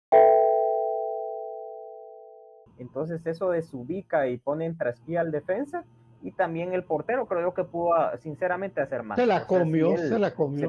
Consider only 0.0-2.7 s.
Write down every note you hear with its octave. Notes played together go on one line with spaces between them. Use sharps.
A4 B4 E5 G5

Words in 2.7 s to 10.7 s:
Entonces eso desubica y pone en traspié al defensa y también el portero creo yo que pudo ah, sinceramente hacer más. Se la comió, se la comió.